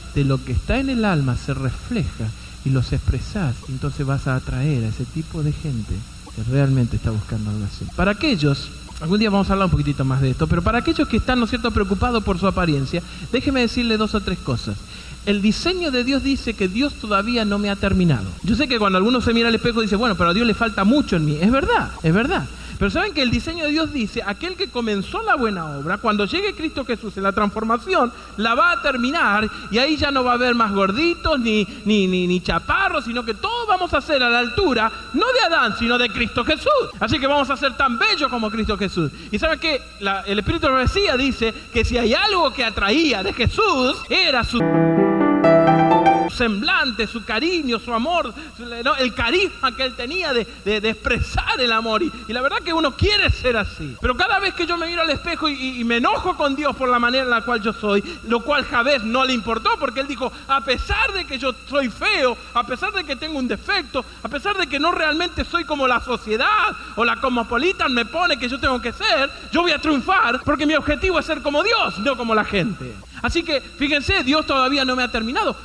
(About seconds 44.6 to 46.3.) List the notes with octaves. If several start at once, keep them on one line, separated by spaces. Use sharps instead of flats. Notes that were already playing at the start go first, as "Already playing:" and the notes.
Already playing: E3 G3 D4
E3
G3
D4
E3 E5
E3 G5
G5
F3 A5
G5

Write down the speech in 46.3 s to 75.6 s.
semblante, su cariño, su amor, el carisma que él tenía de, de, de expresar el amor. Y, y la verdad que uno quiere ser así. Pero cada vez que yo me miro al espejo y, me enojo con Dios por la manera en la cual yo soy, lo cual Javés no le importó porque él dijo, a pesar de que yo soy feo, a pesar de que tengo un defecto, a pesar de que no realmente soy como la sociedad o la cosmopolitan me pone que yo tengo que ser, yo voy a triunfar porque mi objetivo es ser como Dios, no como la gente. Así que fíjense, Dios todavía no me ha terminado.